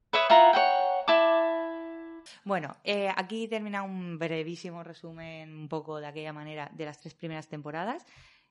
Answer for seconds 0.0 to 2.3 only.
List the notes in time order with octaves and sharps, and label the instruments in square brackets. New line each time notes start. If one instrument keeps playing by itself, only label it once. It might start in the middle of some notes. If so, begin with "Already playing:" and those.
[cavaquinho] B4 C#5 E5 D#6
E4 F4 F#5 A#5
C#5 F#5 G5
E4 A5 D6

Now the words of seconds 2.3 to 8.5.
Bueno, eh, aquí termina un brevísimo resumen, un poco de aquella manera, de las tres primeras temporadas.